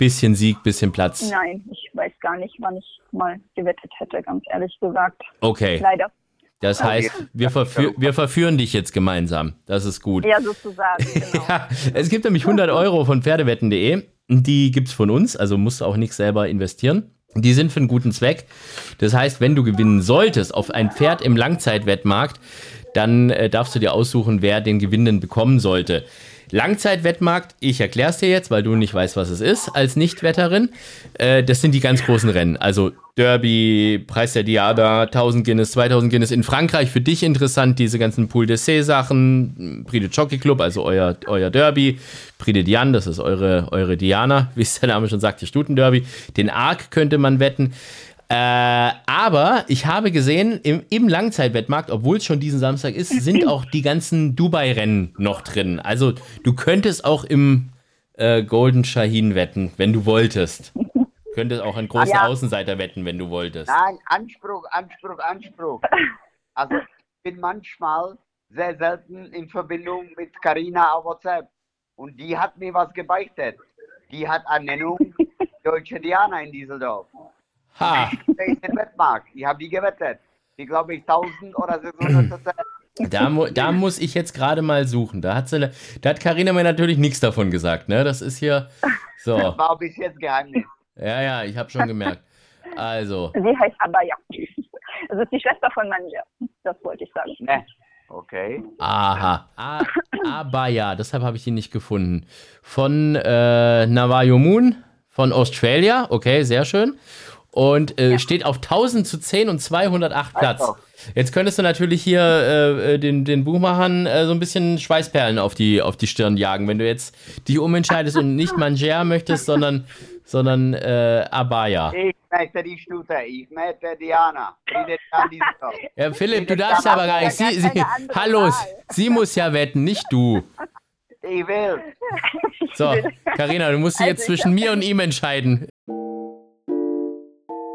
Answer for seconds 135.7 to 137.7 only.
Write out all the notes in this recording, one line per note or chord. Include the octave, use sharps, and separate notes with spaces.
A3 E4 A#4 D5 G5
D4 F4 A4 D5
E4 A#4 F5 A5